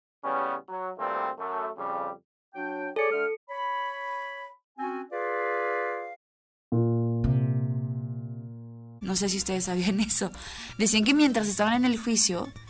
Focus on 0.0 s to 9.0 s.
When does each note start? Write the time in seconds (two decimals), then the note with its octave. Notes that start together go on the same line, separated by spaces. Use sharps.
0.24 A1 C#3 G3 B3 C#4
0.69 F#3
0.97 D2 G2 A#2 G3 A3 C4
1.38 F#2 A3
1.77 F2 C#3 G3
2.55 F#3 D4 G5
2.96 G#4 A4 C#5 D5 C#7
3.11 D3 A3 F6
3.50 C#5 B5
4.78 C4 C#4 F#4 G#5
5.11 F4 G#4 B4 D5 F5
6.72 A#2
7.24 C3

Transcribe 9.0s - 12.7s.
No sé si ustedes sabían eso. Decían que mientras estaban en el juicio,